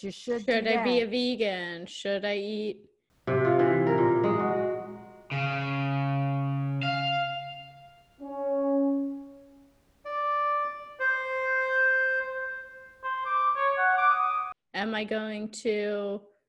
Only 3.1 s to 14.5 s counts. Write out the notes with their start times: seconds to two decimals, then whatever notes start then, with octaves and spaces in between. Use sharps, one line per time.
3.27 C3
3.45 F4
3.59 E3
3.87 A#4
3.98 A#2
4.24 G#3
4.39 F#4
5.31 C#3
6.83 F5
8.21 C#4
10.05 D5
11.00 C5
13.04 C5
13.26 D6
13.56 C#5
13.78 F#5
13.98 D6
14.10 D#6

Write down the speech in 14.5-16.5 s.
Am I going to